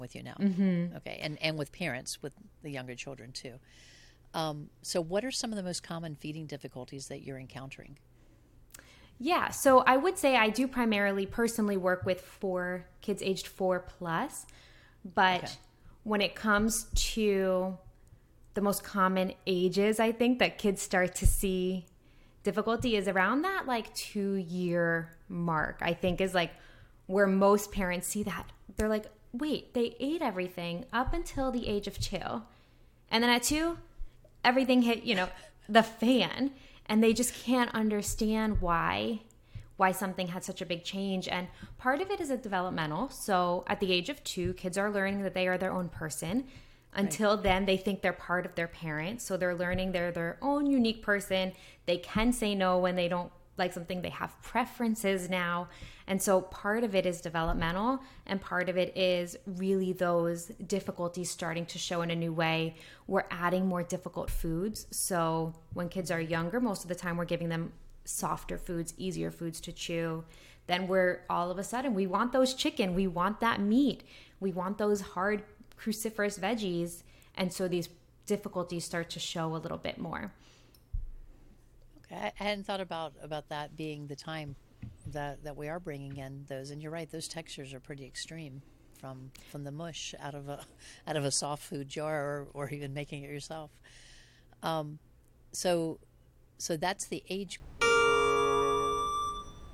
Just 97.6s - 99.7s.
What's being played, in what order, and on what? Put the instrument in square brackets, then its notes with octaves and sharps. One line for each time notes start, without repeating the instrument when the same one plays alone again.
[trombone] C#3 [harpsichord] A#4 [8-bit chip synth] D6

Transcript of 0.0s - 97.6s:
with you now. Mm-hmm. Okay, and, and with parents, with the younger children too. Um, so, what are some of the most common feeding difficulties that you're encountering? Yeah, so I would say I do primarily personally work with four kids aged four plus, but okay. when it comes to the most common ages, I think that kids start to see difficulty is around that like two year mark. I think is like where most parents see that. They're like, wait, they ate everything up until the age of two. And then at two, everything hit, you know, the fan and they just can't understand why why something had such a big change. And part of it is a developmental. So at the age of 2 kids are learning that they are their own person. Until right. then they think they're part of their parents so they're learning they're their own unique person. They can say no when they don't like something, they have preferences now. And so part of it is developmental, and part of it is really those difficulties starting to show in a new way. We're adding more difficult foods. So when kids are younger, most of the time we're giving them softer foods, easier foods to chew. Then we're all of a sudden, we want those chicken, we want that meat, we want those hard cruciferous veggies. And so these difficulties start to show a little bit more. I hadn't thought about about that being the time that that we are bringing in those. And you're right; those textures are pretty extreme from from the mush out of a out of a soft food jar, or, or even making it yourself. Um, so, so that's the age